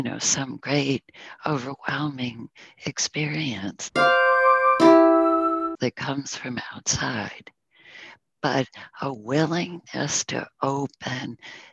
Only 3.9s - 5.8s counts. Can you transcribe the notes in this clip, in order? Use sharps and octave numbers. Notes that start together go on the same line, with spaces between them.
C5 F5 D6 G6
E4 G4 E6